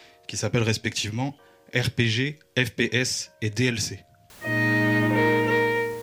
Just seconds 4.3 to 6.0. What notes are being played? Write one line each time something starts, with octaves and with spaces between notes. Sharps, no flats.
A#2 G#3 D#4 D#5
A#4
A#4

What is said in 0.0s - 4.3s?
qui s'appellent respectivement RPG, FPS et DLC.